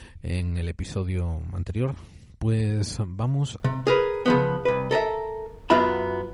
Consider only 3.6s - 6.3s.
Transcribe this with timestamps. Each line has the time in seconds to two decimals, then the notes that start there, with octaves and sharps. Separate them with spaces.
3.64 C3
3.87 G#4 A#4 B4
4.26 C#3 F3 B3
4.65 C2 B4
4.91 A4 A#4 D#5 E5
5.70 F#2 F#3 B3 F4 E5 B5